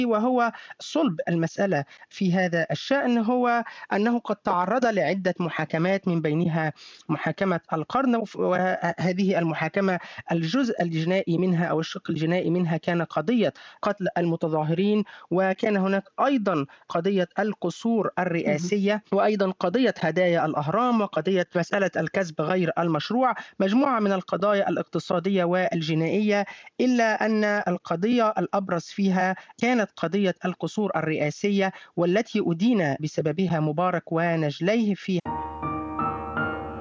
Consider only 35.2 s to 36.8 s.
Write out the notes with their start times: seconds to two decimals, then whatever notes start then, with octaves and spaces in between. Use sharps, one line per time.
35.25 D#2 A#5
35.62 D#3 D6
35.99 D#2 E6
36.37 D#2 F6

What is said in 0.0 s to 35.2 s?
وهو صلب المسألة في هذا الشأن هو أنه قد تعرض لعدة محاكمات من بينها محاكمة القرن وهذه المحاكمة الجزء الجنائي منها أو الشق الجنائي منها كان قضية قتل المتظاهرين وكان هناك أيضا قضية القصور الرئاسية وأيضا قضية هدايا الأهرام وقضية مسألة الكسب غير المشروع مجموعة من القضايا الاقتصادية والجنائية إلا أن القضية الأبرز فيها كانت قضية القصور الرئاسية والتي أدين بسببها مبارك ونجليه في